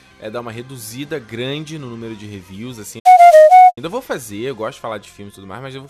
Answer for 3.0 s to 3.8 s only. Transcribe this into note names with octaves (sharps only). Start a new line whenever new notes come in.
F#5
F5
D#5
F#5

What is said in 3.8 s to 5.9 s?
Ainda vou fazer, eu gosto de falar de filmes e tudo mais, mas eu vou